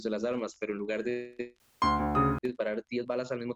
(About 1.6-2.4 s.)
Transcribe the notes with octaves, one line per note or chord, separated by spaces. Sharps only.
D2 C6
D2
C#3 D#6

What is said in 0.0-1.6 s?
de las armas, pero en lugar de